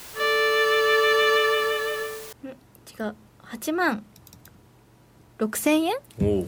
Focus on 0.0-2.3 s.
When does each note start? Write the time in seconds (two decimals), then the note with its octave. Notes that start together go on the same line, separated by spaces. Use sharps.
0.16 A4 D5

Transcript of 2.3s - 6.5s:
違う 8万。6000円？